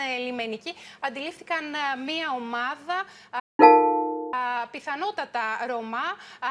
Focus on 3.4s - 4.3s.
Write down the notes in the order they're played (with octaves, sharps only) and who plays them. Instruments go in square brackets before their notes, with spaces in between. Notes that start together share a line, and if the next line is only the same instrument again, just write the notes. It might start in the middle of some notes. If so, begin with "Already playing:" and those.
[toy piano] D#4 F4 A4 A#4 F5 A5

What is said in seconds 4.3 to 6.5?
πιθανότατα Ρωμά,